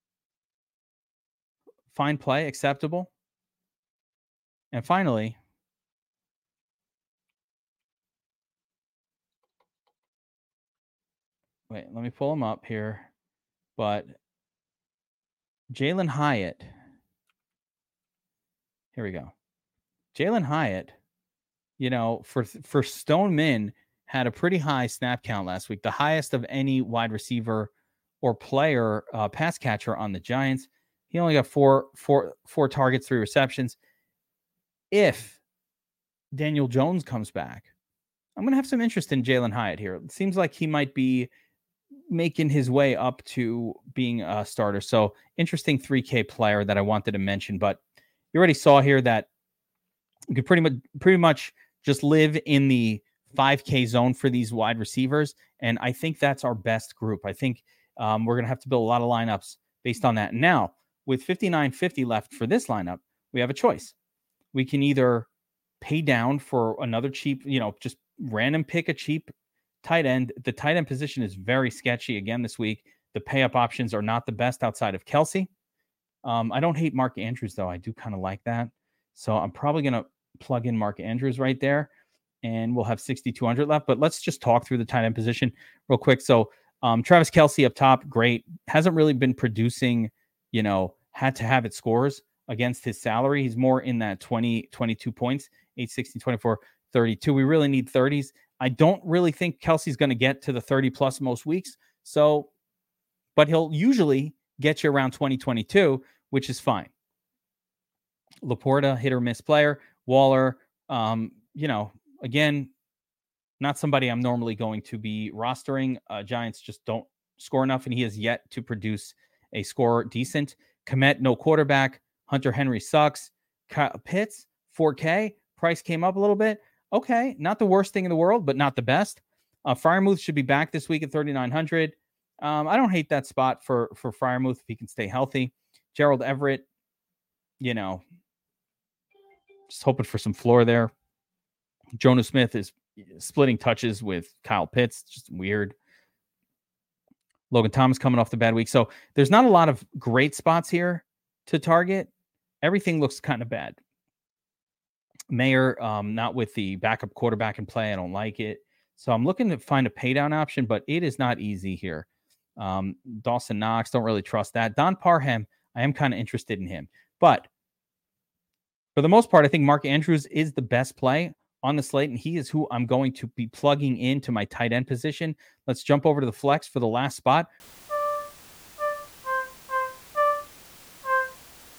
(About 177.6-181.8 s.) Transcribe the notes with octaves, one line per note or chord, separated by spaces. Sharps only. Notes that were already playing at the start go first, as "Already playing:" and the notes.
D5
D5
C5
C5
D5
C5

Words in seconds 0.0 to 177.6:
Fine play, acceptable. And finally, wait, let me pull him up here. But Jalen Hyatt, here we go. Jalen Hyatt, you know, for for Stone Min had a pretty high snap count last week, the highest of any wide receiver or player uh, pass catcher on the Giants. He only got four four four targets, three receptions. If Daniel Jones comes back, I'm going to have some interest in Jalen Hyatt here. It seems like he might be making his way up to being a starter. So interesting 3K player that I wanted to mention. But you already saw here that you could pretty much pretty much just live in the 5K zone for these wide receivers, and I think that's our best group. I think um, we're going to have to build a lot of lineups based on that. Now, with 59.50 left for this lineup, we have a choice. We can either pay down for another cheap, you know, just random pick a cheap tight end. The tight end position is very sketchy again this week. The pay up options are not the best outside of Kelce. Um, I don't hate Mark Andrews though. I do kind of like that. So I'm probably going to plug in Mark Andrews right there and we'll have 6,200 left. But let's just talk through the tight end position real quick. So um, Travis Kelce up top, great. Hasn't really been producing, you know, had to have it scores against his salary. He's more in that 20, 22 points, 8, 16, 24, 32. We really need 30s. I don't really think Kelce's going to get to the 30 plus most weeks. So, but he'll usually get you around 2022, which is fine. LaPorta, hit or miss player. Waller, um, you know, again, not somebody I'm normally going to be rostering. Uh, Giants just don't score enough, and he has yet to produce a score decent. Kmet, no quarterback. Hunter Henry sucks. Kyle Pitts, 4K. Price came up a little bit. Okay, not the worst thing in the world, but not the best. Uh, should be back this week at 3,900. Um, I don't hate that spot for for Freiermuth if he can stay healthy. Gerald Everett, you know, just hoping for some floor there. Jonnu Smith is splitting touches with Kyle Pitts, just weird. Logan Thomas coming off the bad week. So there's not a lot of great spots here to target. Everything looks kind of bad. Mayer, um, not with the backup quarterback in play. I don't like it. So I'm looking to find a paydown option, but it is not easy here. Um, Dawson Knox, don't really trust that. Don Parham, I am kind of interested in him. But for the most part, I think Mark Andrews is the best play on the slate, and he is who I'm going to be plugging into my tight end position. Let's jump over to the flex for the last spot.